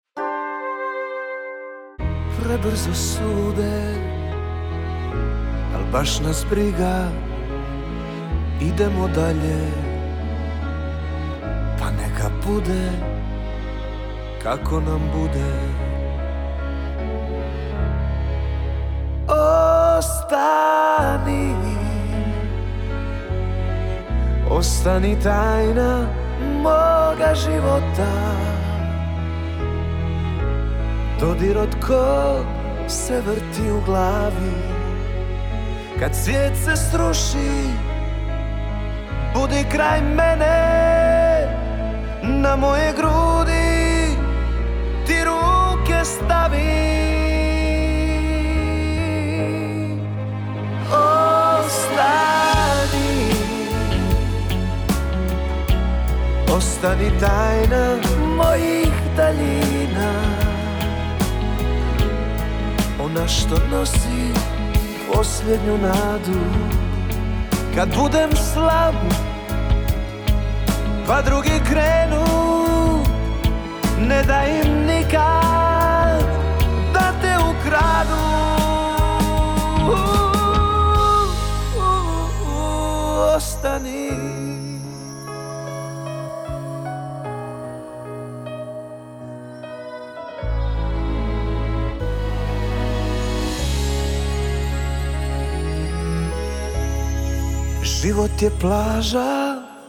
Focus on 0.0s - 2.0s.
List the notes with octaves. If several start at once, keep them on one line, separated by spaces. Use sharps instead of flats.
D4 G4 C5